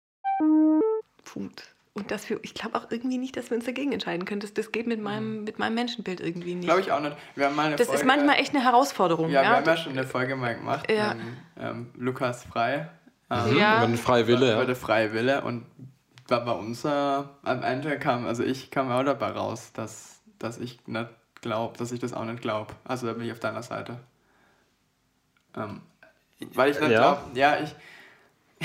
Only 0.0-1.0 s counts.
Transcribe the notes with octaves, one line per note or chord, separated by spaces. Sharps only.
G5
D#4
A4